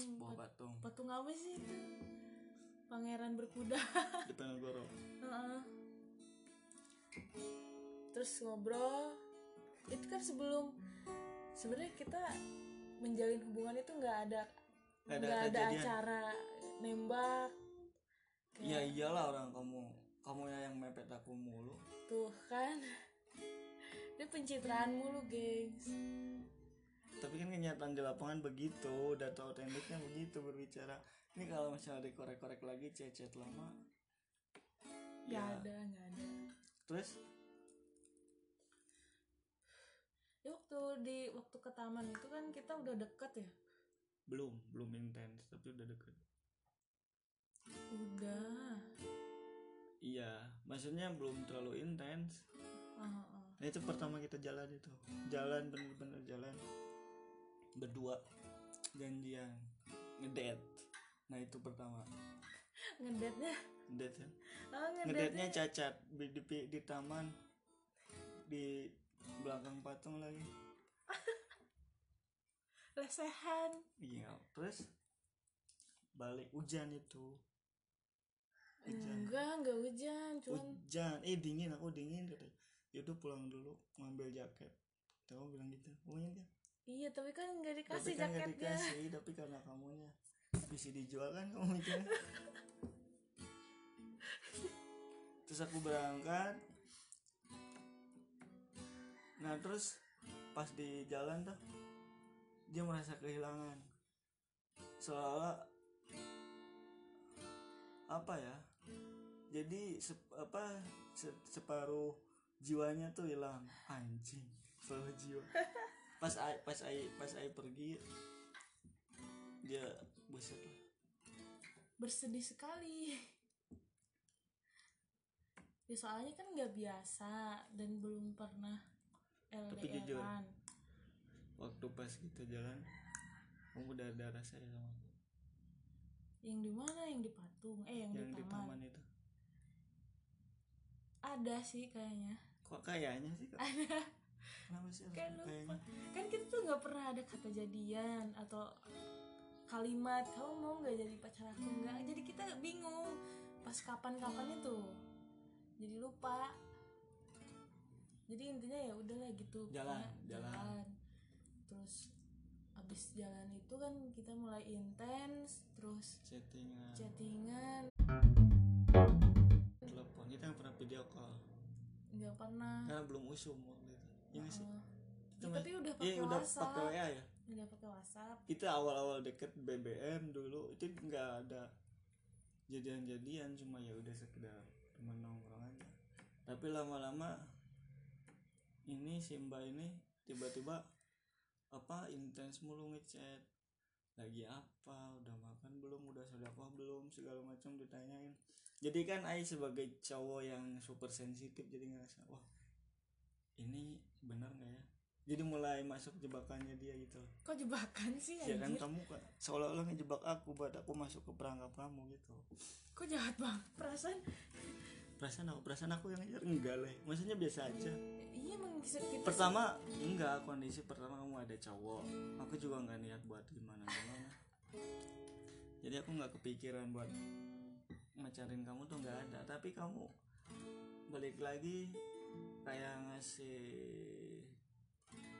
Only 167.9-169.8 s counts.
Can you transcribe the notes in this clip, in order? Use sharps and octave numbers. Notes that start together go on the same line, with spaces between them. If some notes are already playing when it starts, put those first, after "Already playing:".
D3
C3
B2
A2
G2
E2
F#2
E2
F#2
G2
G2